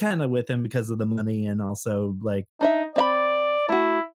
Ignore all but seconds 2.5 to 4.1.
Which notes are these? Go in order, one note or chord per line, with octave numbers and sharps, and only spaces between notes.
D4 D#4 D#5 E5
C4 D5 E5 B5
A3 E4 F#4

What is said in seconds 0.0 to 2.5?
kind of with him because of the money and also like